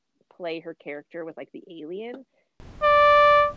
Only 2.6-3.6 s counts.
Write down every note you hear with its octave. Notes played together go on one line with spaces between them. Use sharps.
D5